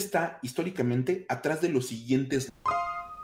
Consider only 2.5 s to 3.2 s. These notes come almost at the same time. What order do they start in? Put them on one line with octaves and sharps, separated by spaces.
C6 D#6 F5